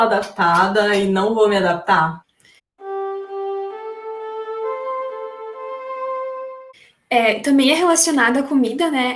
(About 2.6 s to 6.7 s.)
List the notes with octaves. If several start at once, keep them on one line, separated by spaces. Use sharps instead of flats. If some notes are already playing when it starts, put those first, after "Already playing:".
G4
G4
A4
A4
C5
A4
C5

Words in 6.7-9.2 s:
É, também é relacionada à comida, né?